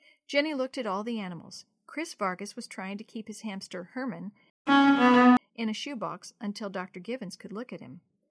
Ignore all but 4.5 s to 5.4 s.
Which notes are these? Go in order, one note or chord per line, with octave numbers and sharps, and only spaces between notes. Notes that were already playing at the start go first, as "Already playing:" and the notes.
C#4
B3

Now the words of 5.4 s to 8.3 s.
in a shoebox until Dr. Gibbons could look at him.